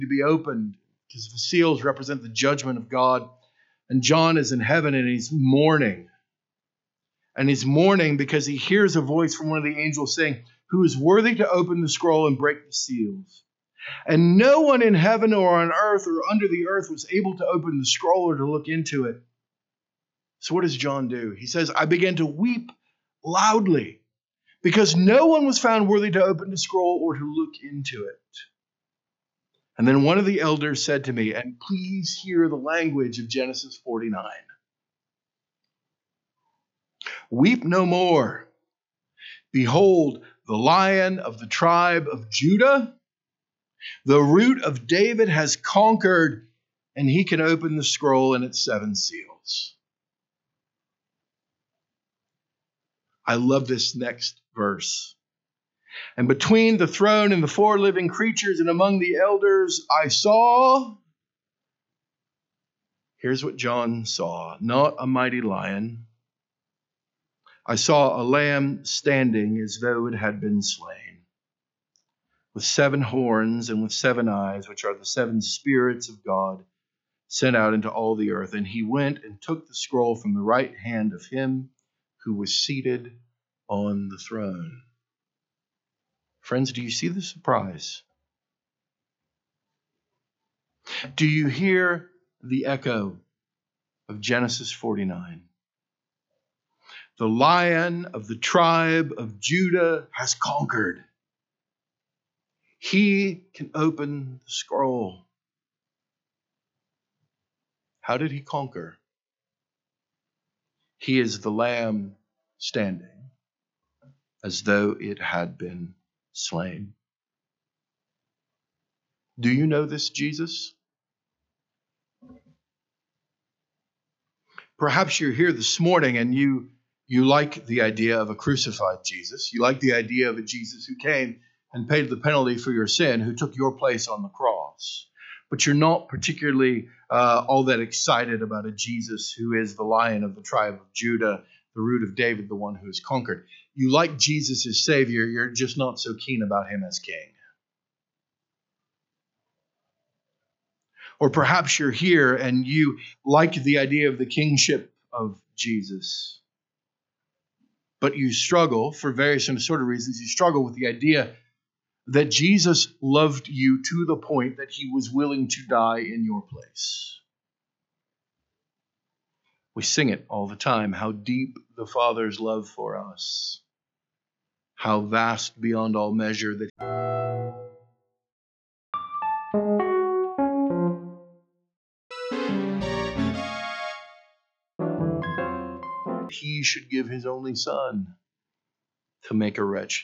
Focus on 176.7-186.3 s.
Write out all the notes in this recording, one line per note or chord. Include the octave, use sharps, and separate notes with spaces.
A#2 E3 G4 E5 F#5
D6
A5
G#3
F#4
C#4
F3
B4 E6
B3 C#4 G#4 A4 C5
C#3 G3
A#1 G4 C#5 D5 A#5
F#2 C3 A3 C#4 C#5 A6
D#5 F5 G#5 C#6
E3 F#3 D4 F4
E2 G2 D3 E3
F2 C6 G#6
E2 F#3 C4 F4 C5 C#5
C6
F3 F#3 A3 B3 C4 F4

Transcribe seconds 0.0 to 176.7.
to be opened because the seals represent the judgment of God. And John is in heaven and he's mourning and he's mourning because he hears a voice from one of the angels saying, Who is worthy to open the scroll and break the seals? And no one in heaven or on earth or under the earth was able to open the scroll or to look into it. So, what does John do? He says, I began to weep loudly because no one was found worthy to open the scroll or to look into it. And then one of the elders said to me, And please hear the language of Genesis 49. Weep no more. Behold, the lion of the tribe of Judah, the root of David, has conquered, and he can open the scroll and its seven seals. I love this next verse. And between the throne and the four living creatures and among the elders, I saw. Here's what John saw not a mighty lion I saw a lamb standing as though it had been slain, with seven horns and with seven eyes, which are the seven spirits of God sent out into all the earth. And he went and took the scroll from the right hand of him who was seated on the throne. Friends, do you see the surprise? Do you hear the echo of Genesis 49? the lion of the tribe of Judah has conquered. He can open the scroll. How did he conquer? He is the lamb standing as though it had been slain. Do you know this Jesus? Perhaps you're here this morning and you you like the idea of a crucified Jesus. You like the idea of a Jesus who came and paid the penalty for your sin, who took your place on the cross. But you're not particularly uh, all that excited about a Jesus who is the lion of the tribe of Judah, the root of David, the one who has conquered. You like Jesus as Savior, you're just not so keen about him as King. Or perhaps you're here and you like the idea of the kingship of Jesus but you struggle for various sort of reasons. You struggle with the idea that Jesus loved you to the point that he was willing to die in your place. We sing it all the time how deep the Father's love for us. How vast beyond all measure that